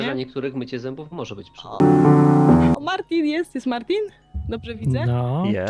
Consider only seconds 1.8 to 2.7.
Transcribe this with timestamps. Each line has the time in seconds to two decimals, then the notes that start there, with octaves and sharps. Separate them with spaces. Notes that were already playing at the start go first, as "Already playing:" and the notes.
Already playing: F2 D3 F#3
2.05 D3
2.48 E2